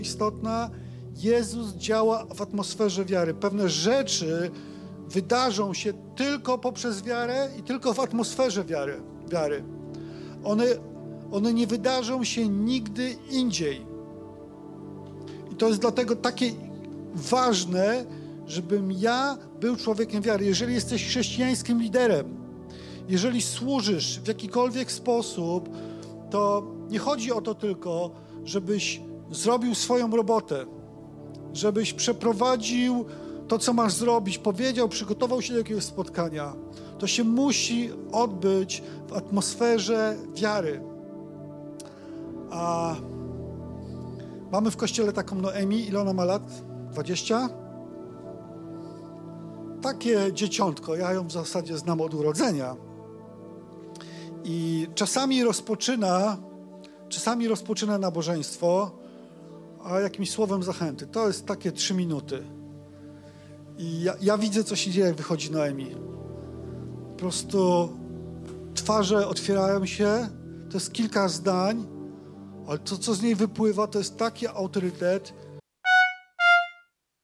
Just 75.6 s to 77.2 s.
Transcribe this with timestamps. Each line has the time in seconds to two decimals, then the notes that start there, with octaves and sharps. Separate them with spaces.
75.85 F#5
76.40 F5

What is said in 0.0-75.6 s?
istotna. Jezus działa w atmosferze wiary. Pewne rzeczy wydarzą się tylko poprzez wiarę i tylko w atmosferze wiary. wiary. One, one nie wydarzą się nigdy indziej. I to jest dlatego takie ważne, żebym ja był człowiekiem wiary. Jeżeli jesteś chrześcijańskim liderem, jeżeli służysz w jakikolwiek sposób, to nie chodzi o to tylko, żebyś zrobił swoją robotę, żebyś przeprowadził to, co masz zrobić, powiedział, przygotował się do jakiegoś spotkania. To się musi odbyć w atmosferze wiary. A mamy w kościele taką Noemi. Ile ona ma lat? 20? Takie dzieciątko. Ja ją w zasadzie znam od urodzenia. I czasami rozpoczyna, czasami rozpoczyna nabożeństwo a jakimś słowem zachęty. To jest takie trzy minuty. I ja, ja widzę, co się dzieje, jak wychodzi Noemi. Po prostu twarze otwierają się, to jest kilka zdań, ale to, co z niej wypływa, to jest taki autorytet,